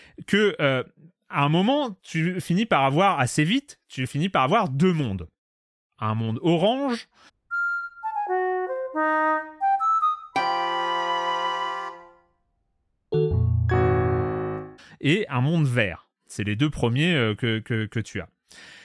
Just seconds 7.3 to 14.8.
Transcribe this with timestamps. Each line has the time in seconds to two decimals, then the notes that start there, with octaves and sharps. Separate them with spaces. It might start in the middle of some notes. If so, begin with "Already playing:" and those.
7.51 F6
8.03 A5
8.15 G#5
8.28 F#4
8.68 C5
8.94 D#4
9.61 G5
9.80 E6
10.01 D#6
10.36 F3 F4 G4 G5 B5
13.12 D#3 F#4 A4
13.31 F2 A#2
13.69 G#1 F#4 G#6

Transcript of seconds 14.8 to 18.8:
et un monde vert. C'est les deux premiers euh, que, que, tu as.